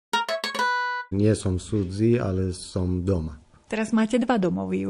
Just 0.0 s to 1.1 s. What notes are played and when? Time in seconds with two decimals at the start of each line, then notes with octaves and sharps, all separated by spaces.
0.13 A#4
0.28 C#5 E5
0.44 C#5
0.55 C#5
0.59 B4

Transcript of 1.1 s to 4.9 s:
nie som súdzi, ale som doma. Teraz máte dva domovy